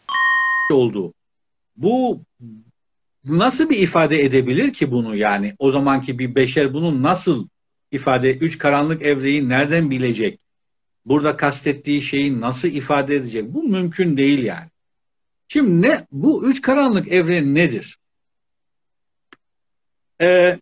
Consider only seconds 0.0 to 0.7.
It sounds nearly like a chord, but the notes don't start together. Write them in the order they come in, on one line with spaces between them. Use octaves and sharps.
C#6 C6 A#6